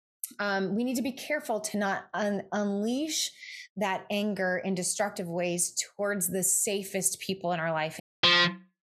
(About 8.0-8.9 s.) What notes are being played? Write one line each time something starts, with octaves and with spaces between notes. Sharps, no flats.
F3